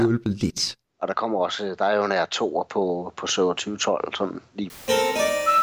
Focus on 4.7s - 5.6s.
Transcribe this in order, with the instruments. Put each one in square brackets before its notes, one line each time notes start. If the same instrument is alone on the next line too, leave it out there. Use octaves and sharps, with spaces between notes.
[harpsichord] C4 A4 A#4
D#4 D5
[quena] E6